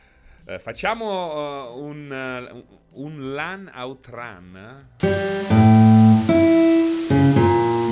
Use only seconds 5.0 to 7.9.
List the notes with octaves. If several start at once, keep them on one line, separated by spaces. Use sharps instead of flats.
G3
A2
E4
C#3
A#2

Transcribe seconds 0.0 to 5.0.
eh, facciamo uh, un, uh, un LAN outrun.